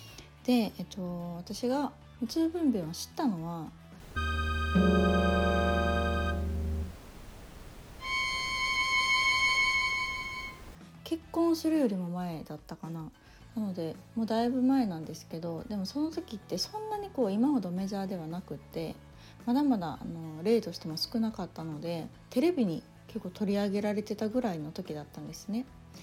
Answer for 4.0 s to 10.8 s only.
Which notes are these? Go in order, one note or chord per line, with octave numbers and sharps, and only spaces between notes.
D#2 D#6 G6
A#2 F3 F#3 G#3
C6 C#7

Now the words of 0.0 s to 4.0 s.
で、えっと、私が無痛分娩を知ったのは